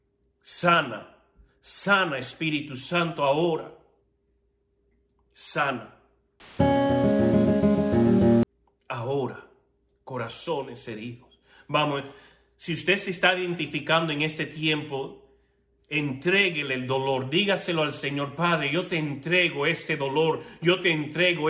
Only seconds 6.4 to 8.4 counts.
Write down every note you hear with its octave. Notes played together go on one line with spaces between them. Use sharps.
B2 C#4
B2
B2
G#3
A#2
G#3
G#3
G#3
G#3
A#2
G3
A#2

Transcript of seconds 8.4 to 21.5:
ahora, corazones heridos. Vamos, si usted se está identificando en este tiempo Entréguele el dolor, dígaselo al Señor Padre, yo te entrego este dolor, yo te entrego